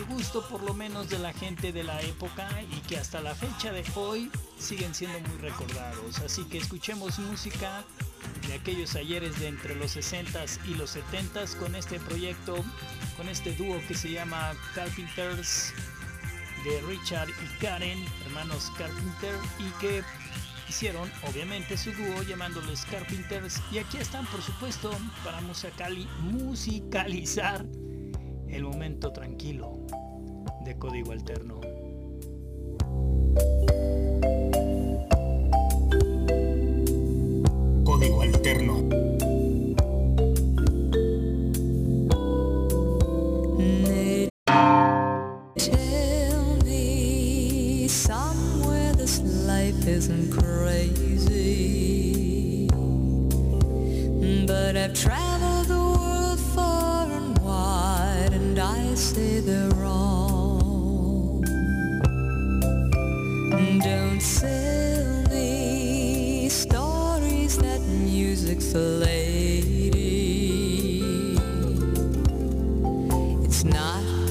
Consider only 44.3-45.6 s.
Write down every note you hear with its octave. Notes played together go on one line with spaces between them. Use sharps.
G2 C3